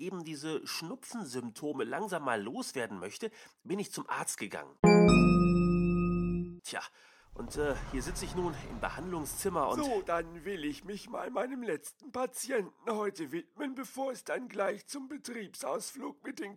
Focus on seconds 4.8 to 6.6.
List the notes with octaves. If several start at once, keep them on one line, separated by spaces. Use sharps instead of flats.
F3 G#3 D7
G1 D#6 E7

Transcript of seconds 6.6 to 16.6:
Tja, und äh, hier sitze ich nun im Behandlungszimmer und. So, dann will ich mich mal meinem letzten Patienten heute widmen, bevor es dann gleich zum Betriebsausflug mit den